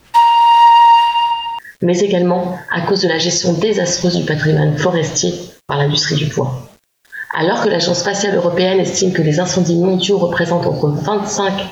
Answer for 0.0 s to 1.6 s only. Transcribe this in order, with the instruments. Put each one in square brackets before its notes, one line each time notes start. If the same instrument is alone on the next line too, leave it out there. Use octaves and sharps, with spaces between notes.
[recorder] A#5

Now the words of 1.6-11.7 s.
mais également à cause de la gestion désastreuse du patrimoine forestier par l'industrie du bois. Alors que l'Agence spatiale européenne estime que les incendies mondiaux représentent entre 25